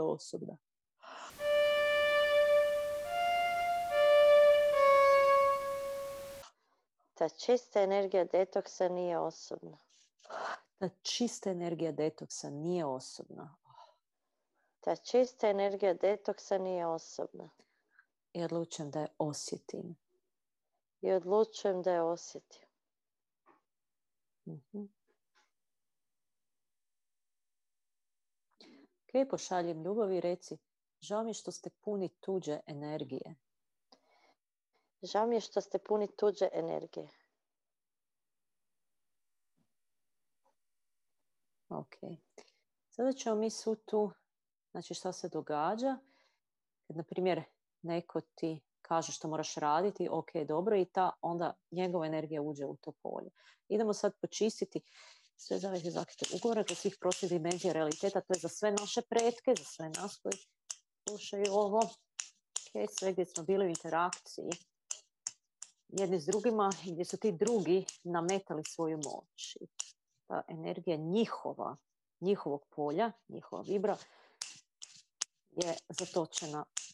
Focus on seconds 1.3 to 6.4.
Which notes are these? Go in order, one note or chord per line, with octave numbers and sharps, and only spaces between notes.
D5
F5
D5
C#5